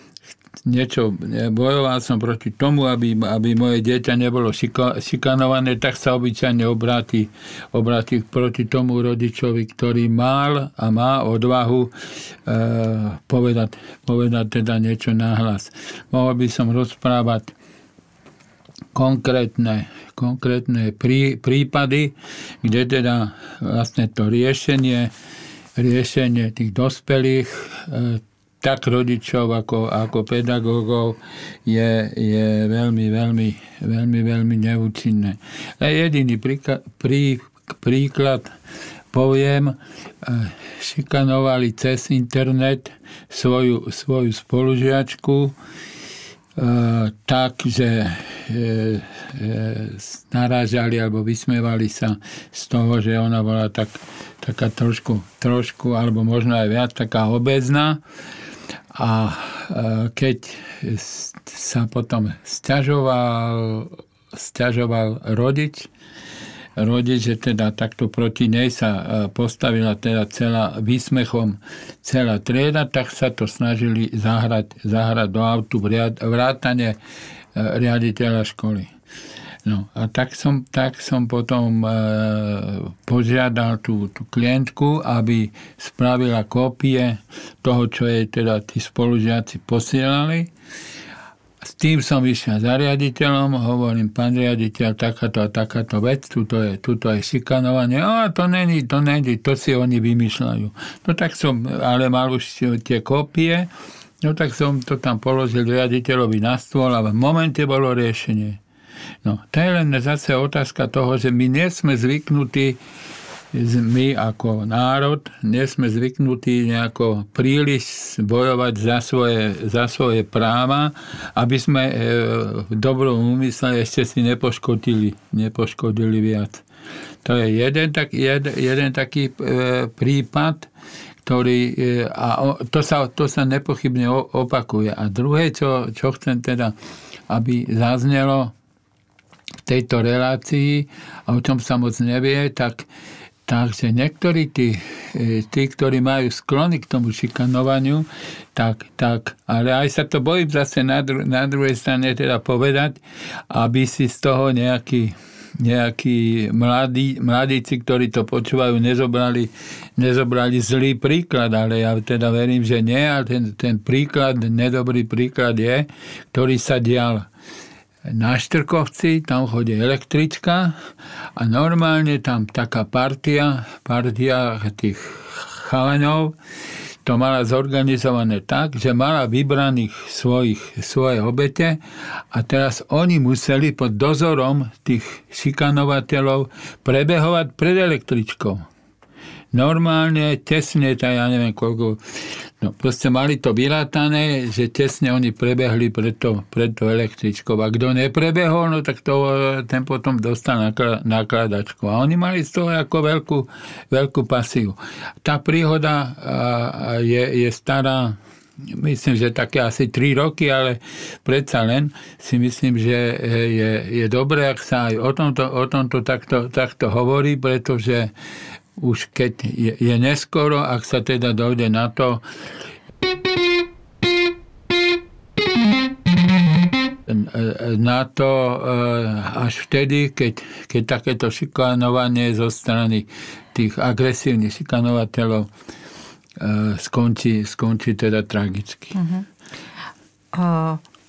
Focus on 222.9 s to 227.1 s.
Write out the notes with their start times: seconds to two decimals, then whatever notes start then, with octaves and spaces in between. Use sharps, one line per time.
223.03 F#4
223.25 F#4
223.37 F4
224.04 F4
224.71 F4
225.38 G#4
225.47 F#4
225.56 A#3
225.64 G#3
225.72 C4
226.06 F3
226.17 F3
226.29 F#3
226.37 F3
226.46 D#3
226.56 F3
226.73 C4